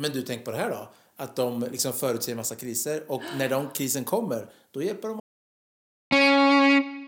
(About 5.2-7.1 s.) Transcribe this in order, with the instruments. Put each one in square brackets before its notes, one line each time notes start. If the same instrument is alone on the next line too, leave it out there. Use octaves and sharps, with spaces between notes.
[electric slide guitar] C#4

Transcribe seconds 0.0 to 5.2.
Men du, tänk på det här då. Att de liksom förutser en massa kriser och när de krisen kommer, då hjälper de